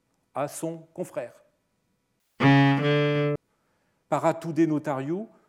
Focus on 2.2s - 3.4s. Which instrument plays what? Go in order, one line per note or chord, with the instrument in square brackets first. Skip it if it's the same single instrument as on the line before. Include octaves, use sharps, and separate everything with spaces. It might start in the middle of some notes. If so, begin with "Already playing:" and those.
[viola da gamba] C#3
D3